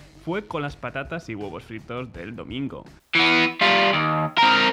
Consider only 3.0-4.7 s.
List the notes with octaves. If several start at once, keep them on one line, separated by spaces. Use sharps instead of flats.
E3 B3
G3 F4
D#2
C4 A#4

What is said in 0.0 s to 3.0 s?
fue con las patatas y huevos fritos del domingo.